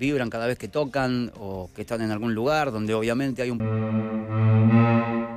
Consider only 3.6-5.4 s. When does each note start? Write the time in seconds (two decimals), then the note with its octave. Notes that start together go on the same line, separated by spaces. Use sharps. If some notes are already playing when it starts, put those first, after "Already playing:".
Already playing: A2
4.26 A2
4.68 A#2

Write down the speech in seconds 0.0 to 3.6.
vibran cada vez que tocan o que están en algún lugar donde obviamente hay un